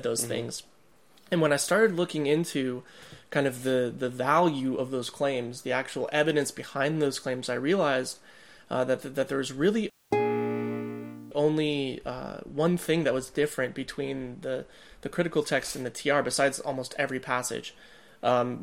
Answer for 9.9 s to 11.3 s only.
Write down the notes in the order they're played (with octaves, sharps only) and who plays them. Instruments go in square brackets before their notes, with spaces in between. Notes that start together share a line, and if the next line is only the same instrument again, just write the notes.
[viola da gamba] A#2 D4 [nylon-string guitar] G#4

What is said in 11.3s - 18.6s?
only uh, one thing that was different between the, the critical text and the TR, besides almost every passage, um,